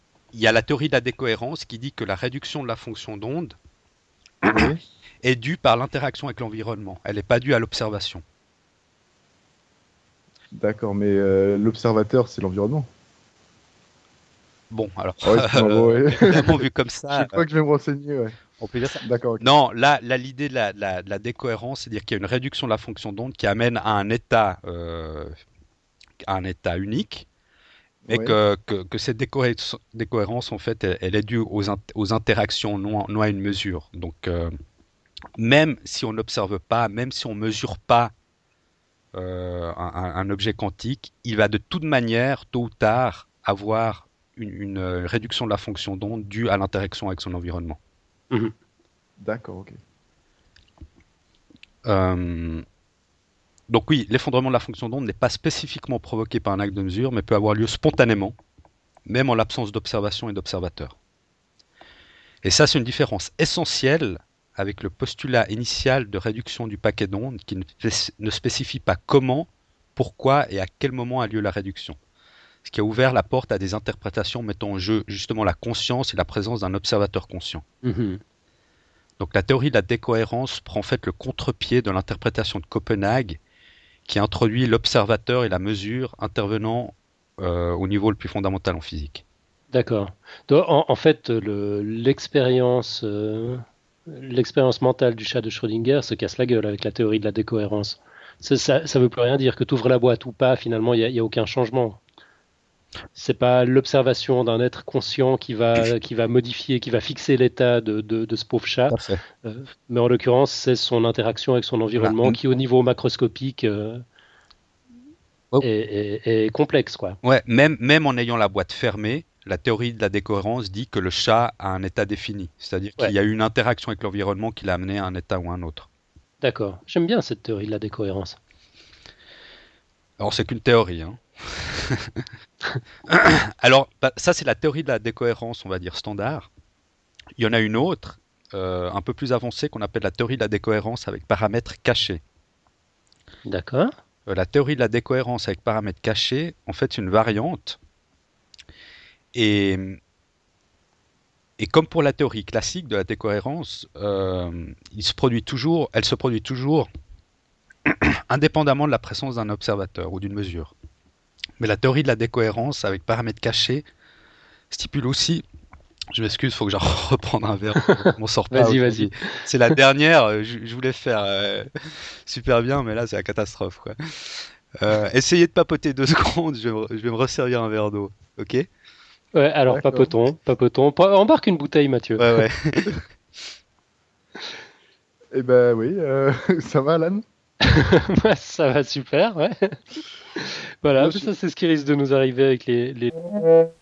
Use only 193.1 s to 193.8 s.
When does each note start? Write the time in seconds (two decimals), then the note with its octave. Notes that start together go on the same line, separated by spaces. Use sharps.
193.11 E3
193.20 F3
193.29 G#3
193.39 E3